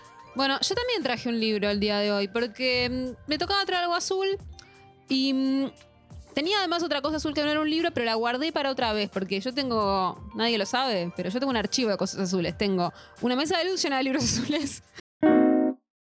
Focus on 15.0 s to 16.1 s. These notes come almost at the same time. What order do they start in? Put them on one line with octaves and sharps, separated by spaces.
D#4 F#4 A#3 D4 C4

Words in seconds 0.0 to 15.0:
Bueno, yo también traje un libro el día de hoy porque mm, me tocaba traer algo azul y mm, tenía además otra cosa azul que no era un libro, pero la guardé para otra vez porque yo tengo, nadie lo sabe, pero yo tengo un archivo de cosas azules. Tengo una mesa de luz llena de libros azules